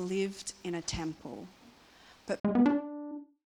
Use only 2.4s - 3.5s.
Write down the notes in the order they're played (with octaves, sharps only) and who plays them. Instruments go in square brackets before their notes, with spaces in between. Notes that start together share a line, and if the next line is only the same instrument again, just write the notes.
[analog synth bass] G#3
B3
D4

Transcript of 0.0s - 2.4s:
lived in a temple, but